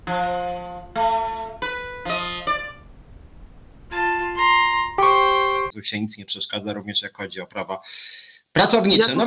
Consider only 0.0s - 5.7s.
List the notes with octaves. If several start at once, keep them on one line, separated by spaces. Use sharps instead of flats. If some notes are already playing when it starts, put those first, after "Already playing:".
F3
A3
B4
F3 D#5
D5
F4 A5
A#5 C6
G4 C5 G5 C#6